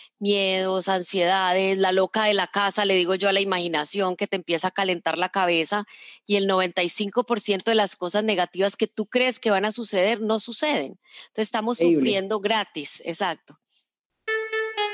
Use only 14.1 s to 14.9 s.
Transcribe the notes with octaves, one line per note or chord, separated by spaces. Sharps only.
A4
A4
G#4